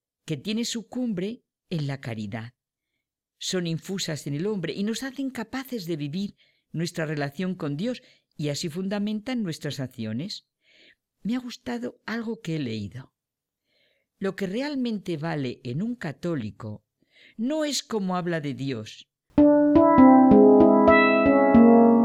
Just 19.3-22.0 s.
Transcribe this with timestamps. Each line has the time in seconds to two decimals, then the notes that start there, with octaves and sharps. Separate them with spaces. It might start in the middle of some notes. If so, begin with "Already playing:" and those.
19.38 D4
19.76 E4
19.98 C4
20.31 G#3
20.60 E4
20.88 E5
21.26 C#4
21.55 A#3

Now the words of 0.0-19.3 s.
que tiene su cumbre en la caridad. Son infusas en el hombre y nos hacen capaces de vivir nuestra relación con Dios y así fundamentan nuestras acciones. Me ha gustado algo que he leído. Lo que realmente vale en un católico no es cómo habla de Dios,